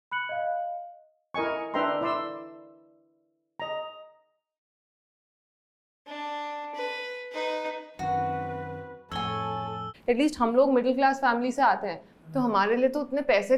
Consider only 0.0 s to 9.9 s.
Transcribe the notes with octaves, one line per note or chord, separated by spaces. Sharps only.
B5 F#6 C#7 F#7
D#5 F5
E4 A#4 D#5 G#5 C#6
D4 B4 E5 G5 A#5 C6
E4 D5 E5 C6 E6
D#5 A#5
D4
B4
D#4 B4
F#2 D#3 C4 F#4 B4
F2 A2 A4 C#5 G#5 E6 G7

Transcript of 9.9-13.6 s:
एटलीस्ट हम लोग मिडिल क्लास फैमिली से आते हैं। तो हमारे लिए तो उतने पैसे